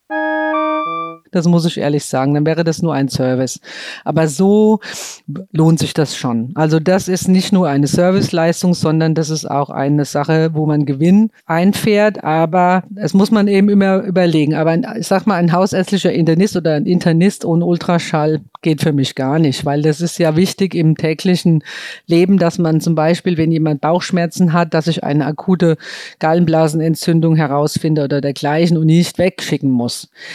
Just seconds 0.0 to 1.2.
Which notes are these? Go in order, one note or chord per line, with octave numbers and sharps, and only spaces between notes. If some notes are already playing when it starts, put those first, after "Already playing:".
D#4 G#5
D6
E3